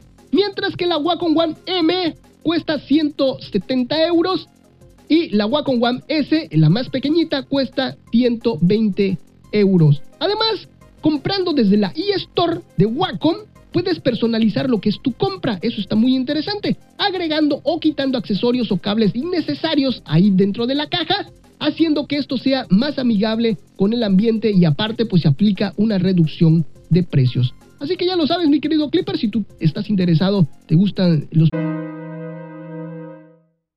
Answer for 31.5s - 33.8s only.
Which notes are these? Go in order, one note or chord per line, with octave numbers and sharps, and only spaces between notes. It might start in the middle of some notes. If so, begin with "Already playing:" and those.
E3 D#4 B4 C5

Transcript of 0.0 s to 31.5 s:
Mientras que la Wacom One M cuesta 170 euros y la Wacom One S, la más pequeñita, cuesta 120 euros. Además, comprando desde la eStore de Wacom, puedes personalizar lo que es tu compra. Eso está muy interesante. Agregando o quitando accesorios o cables innecesarios ahí dentro de la caja, haciendo que esto sea más amigable con el ambiente y aparte pues se aplica una reducción de precios. Así que ya lo sabes, mi querido Clipper, si tú estás interesado, te gustan los